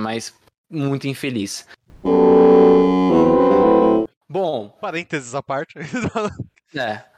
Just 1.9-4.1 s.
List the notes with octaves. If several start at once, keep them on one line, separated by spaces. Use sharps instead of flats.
F#2 G3 B3 F#4 A4
E2 F#3 C4 F#4 B4
E2
F#2
G2
A2
A2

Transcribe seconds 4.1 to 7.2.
Bom. Parênteses à parte. é.